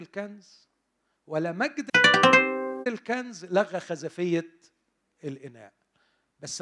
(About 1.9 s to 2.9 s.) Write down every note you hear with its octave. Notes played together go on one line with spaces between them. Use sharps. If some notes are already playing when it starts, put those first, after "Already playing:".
B4
D5
G4
C4
C5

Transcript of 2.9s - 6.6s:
الكنز لغى خزفية الإناء. بس